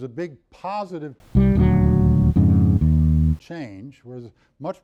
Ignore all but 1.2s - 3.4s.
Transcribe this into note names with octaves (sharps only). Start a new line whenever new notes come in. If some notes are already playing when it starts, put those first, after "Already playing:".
C2 G3
D#1 D2 F#3
F2 G#2 C#3
D#2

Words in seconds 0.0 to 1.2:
a big positive